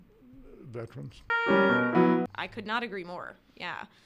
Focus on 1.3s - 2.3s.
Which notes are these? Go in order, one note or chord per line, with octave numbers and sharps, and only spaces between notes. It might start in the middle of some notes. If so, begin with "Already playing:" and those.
Already playing: A#4
G3 C#4 G4
B2
F#3 B3 E4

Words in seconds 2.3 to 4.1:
I could not agree more. Yeah.